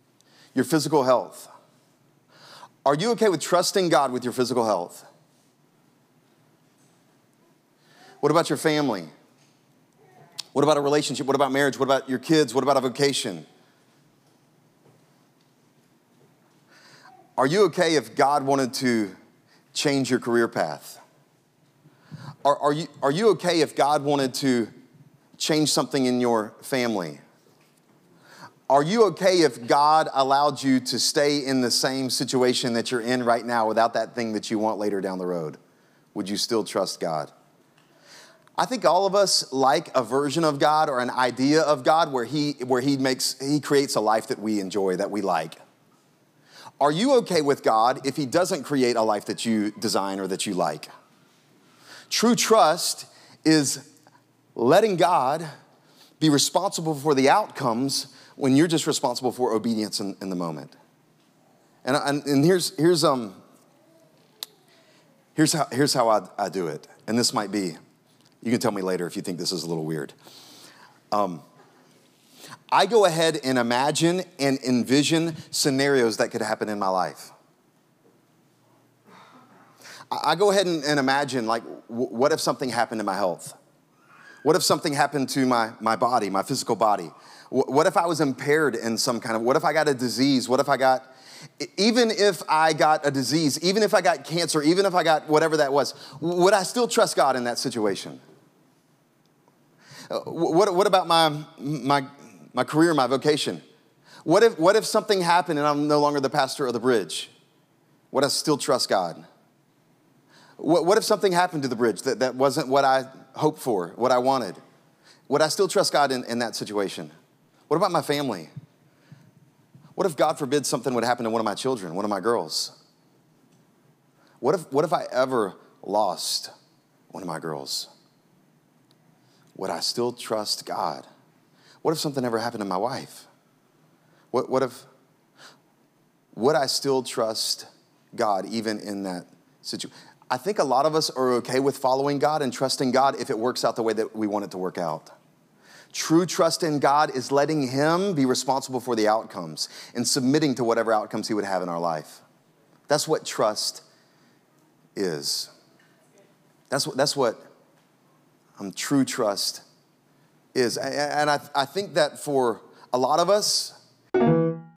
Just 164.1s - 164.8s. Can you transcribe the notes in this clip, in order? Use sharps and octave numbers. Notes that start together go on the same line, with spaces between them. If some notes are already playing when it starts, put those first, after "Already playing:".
F#4
A#3
E3